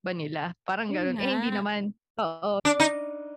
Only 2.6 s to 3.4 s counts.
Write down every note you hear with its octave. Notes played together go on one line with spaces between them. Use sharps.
D4
D#4